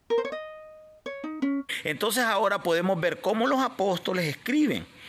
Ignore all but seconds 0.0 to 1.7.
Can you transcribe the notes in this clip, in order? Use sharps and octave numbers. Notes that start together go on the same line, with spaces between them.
A#4
C5
C#5
D#5
C#5
D#4
C#4